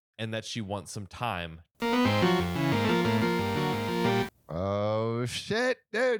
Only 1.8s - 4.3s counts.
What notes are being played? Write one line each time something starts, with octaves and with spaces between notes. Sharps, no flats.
A#3
B3
G#2 C4
F3 F#3
F2
C#3 E3
G#2 A#3
A3
F3 A#3
A2 A#3
F3 A#3
G2
D3 F#3
G#2
F3
A#2 G3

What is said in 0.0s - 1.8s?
and that she wants some time